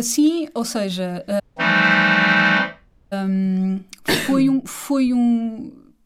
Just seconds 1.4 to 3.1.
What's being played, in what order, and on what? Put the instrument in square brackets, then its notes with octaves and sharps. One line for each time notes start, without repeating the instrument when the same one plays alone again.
[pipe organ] E3 F3 G3 A3 C4 D#4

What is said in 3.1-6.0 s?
Um, foi um, foi um.